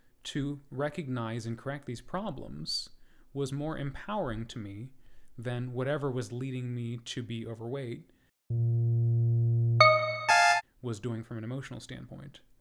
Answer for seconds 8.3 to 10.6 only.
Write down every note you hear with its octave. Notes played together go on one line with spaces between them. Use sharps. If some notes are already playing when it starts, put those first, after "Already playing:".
A#2
D#5 C#7
F5 G#5 A5